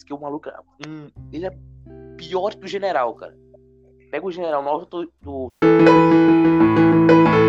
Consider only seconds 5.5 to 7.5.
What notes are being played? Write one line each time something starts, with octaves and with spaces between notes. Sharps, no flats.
E3 A4
E3
B4
E3
E3
E3
E3
A2
E3
E3
E3 B4
A2
A4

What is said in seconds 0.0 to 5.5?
que o maluco um, ele é pior que o general, cara. Pega o general, nosso do